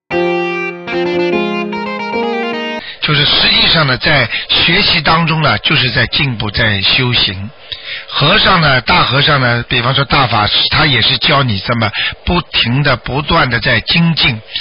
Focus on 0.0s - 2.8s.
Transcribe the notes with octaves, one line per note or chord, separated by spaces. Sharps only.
F3 G4
A#3
F3 C4
D4
F3
D4
G#3 F4
A#4
C5
A#4
A#3 A#4
G#4
G4
F4
D#4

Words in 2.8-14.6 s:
就是实际上呢，在学习当中呢，就是在进步，在修行。和尚呢，大和尚呢，比方说大法师，他也是教你这么不停的、不断的在精进。